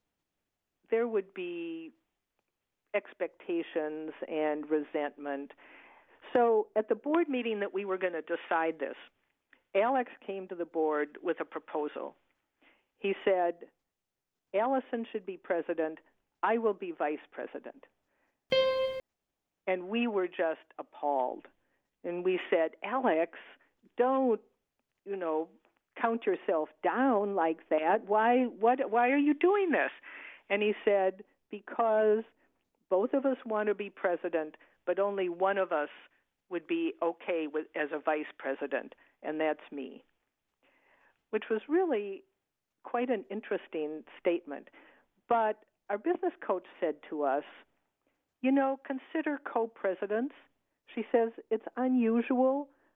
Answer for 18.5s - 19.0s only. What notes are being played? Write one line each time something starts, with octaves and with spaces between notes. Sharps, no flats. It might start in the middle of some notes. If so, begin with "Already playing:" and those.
C5